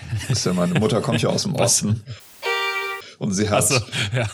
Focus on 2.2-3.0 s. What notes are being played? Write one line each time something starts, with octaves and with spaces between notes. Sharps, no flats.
G4 A#4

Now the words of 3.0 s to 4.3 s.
und sie hat so, ja.